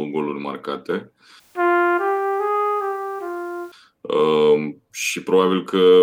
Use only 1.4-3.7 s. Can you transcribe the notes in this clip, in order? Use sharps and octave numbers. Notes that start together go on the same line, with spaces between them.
F4
G4
G#4
G4
F4